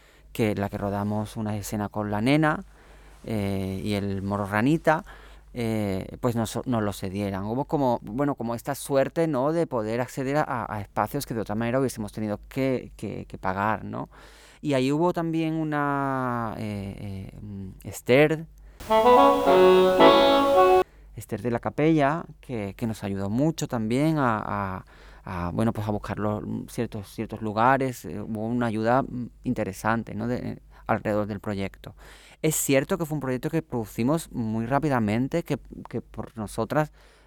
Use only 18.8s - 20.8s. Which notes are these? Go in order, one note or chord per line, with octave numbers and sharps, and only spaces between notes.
A3
B3
C#4
C#3 F#3
E3 A3 C#4
F#4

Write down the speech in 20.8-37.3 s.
Esther de la Capella, que, nos ayudó mucho también a, bueno, pues a buscar ciertos, ciertos lugares. Eh, hubo una ayuda mm, interesante ¿no? alrededor del proyecto. Es cierto que fue un proyecto que producimos muy rápidamente, que, que por nosotras Mm,